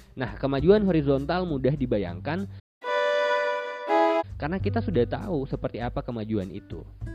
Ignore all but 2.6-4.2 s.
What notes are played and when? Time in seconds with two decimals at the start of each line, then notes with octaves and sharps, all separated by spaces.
2.84 B4 D5
3.88 E4 G#4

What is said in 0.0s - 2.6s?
Nah, kemajuan horizontal mudah dibayangkan